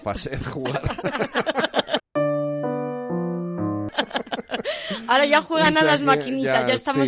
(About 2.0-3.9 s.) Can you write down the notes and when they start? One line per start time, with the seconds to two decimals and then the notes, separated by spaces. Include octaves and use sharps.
2.15 D3 D5
2.63 B3
3.09 F3
3.58 G#2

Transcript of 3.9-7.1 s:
Ahora ya juegan O a las maquinitas, ya, estamos